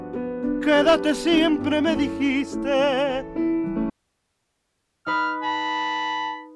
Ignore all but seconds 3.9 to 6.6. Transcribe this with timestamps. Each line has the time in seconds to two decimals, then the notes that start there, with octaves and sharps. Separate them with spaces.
5.07 D#4 B4 F6
5.43 A5 B5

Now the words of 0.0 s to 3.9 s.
quédate siempre me dijiste.